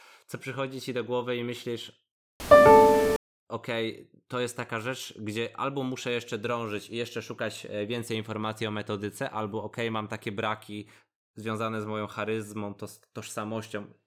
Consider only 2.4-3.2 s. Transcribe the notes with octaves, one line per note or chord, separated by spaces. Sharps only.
D5
A4